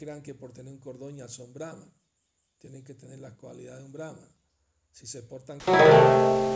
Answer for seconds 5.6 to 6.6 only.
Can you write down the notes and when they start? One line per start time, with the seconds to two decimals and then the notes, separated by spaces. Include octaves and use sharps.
5.67 F#3
5.73 E4
5.79 D#3
5.85 C3
5.91 A3